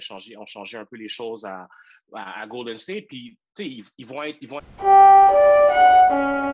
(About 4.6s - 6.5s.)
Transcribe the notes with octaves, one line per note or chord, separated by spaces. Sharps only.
G4
D5
F#5
C#4